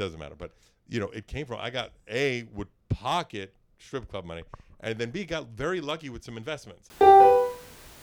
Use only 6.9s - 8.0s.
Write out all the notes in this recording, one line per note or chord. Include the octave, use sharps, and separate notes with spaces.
G4
B4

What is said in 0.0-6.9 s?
it doesn't matter. But you know, it came from I got a would pocket strip club money, and then B got very lucky with some investments.